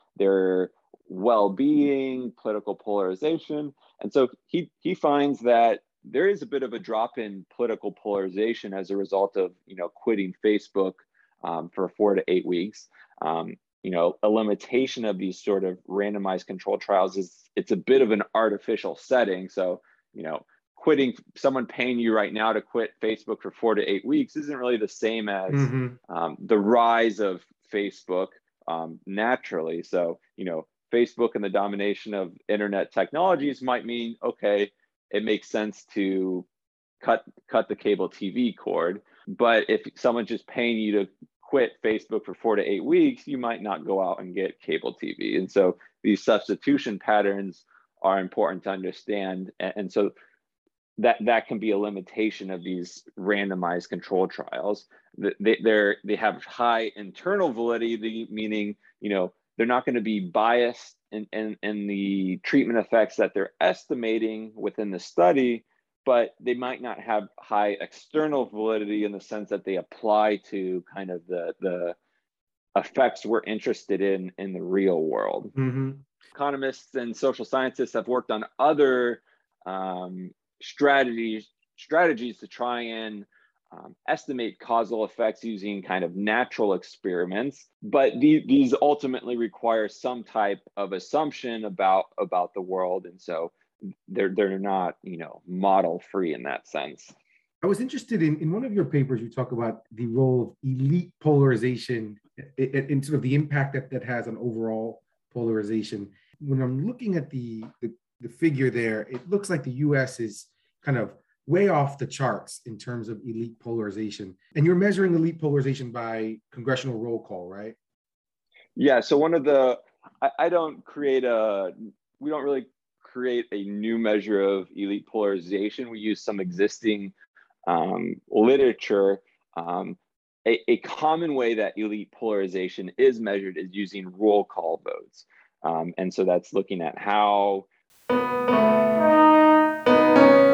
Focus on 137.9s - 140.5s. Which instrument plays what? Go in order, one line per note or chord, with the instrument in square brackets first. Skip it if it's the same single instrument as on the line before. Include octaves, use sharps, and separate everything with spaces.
[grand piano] B3
B3
A3
[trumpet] D#4
[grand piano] B3 [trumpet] D#4
[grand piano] C#4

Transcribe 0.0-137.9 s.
their well-being, political polarization. And so he he finds that there is a bit of a drop in political polarization as a result of you know quitting Facebook um, for four to eight weeks. Um, you know, a limitation of these sort of randomized control trials is it's a bit of an artificial setting. So you know, quitting someone paying you right now to quit Facebook for four to eight weeks isn't really the same as mm-hmm. um, the rise of Facebook um, naturally. So you know, Facebook and the domination of internet technologies might mean okay it makes sense to cut cut the cable TV cord. But if someone's just paying you to quit Facebook for four to eight weeks, you might not go out and get cable TV. And so these substitution patterns are important to understand. And, and so that that can be a limitation of these randomized control trials. They they they have high internal validity, meaning you know they're not going to be biased in, in, in the treatment effects that they're estimating within the study, but they might not have high external validity in the sense that they apply to kind of the, the effects we're interested in in the real world. Mm-hmm. Economists and social scientists have worked on other um, strategies strategies to try and um, estimate causal effects using kind of natural experiments. But the, these ultimately require some type of assumption about about the world. And so they're they're not you know model free in that sense. I was interested in in one of your papers you talk about the role of elite polarization in sort of the impact that that has on overall polarization. When i'm looking at the, the the figure there it looks like the us is kind of way off the charts in terms of elite polarization. And you're measuring elite polarization by congressional roll call, right? Yeah. So one of the, I, I don't create a, we don't really create a new measure of elite polarization. We use some existing um, literature. Um, a, a, common way that elite polarization is measured is using roll call votes. Um, and so that's looking at how